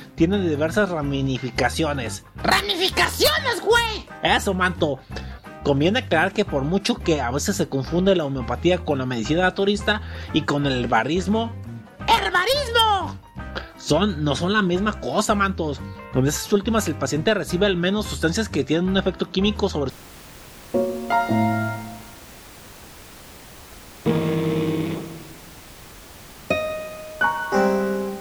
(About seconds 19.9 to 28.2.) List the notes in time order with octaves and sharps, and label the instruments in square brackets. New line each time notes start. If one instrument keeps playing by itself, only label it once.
[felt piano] A#3 F#4 C#5
[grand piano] F5 A#5
[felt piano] A2
[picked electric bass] G1 E3 [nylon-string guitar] D#3 A#3
[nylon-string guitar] D#5
[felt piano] A#5 C#6 F#6
[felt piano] G3 [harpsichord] G#3 C4 E4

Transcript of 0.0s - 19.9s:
tienen diversas ramificaciones. ¡Ramificaciones, güey! Eso, manto. Conviene aclarar que por mucho que a veces se confunde la homeopatía con la medicina naturista y con el barrismo, ¡Herbarismo! son, no son la misma cosa, mantos. Con esas últimas el paciente recibe al menos sustancias que tienen un efecto químico sobre